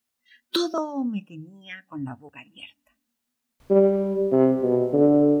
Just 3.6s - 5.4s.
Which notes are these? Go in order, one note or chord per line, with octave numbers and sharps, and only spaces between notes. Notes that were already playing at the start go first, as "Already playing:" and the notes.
G3
C3
B2
D3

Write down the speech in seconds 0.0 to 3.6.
Todo me tenía con la boca abierta.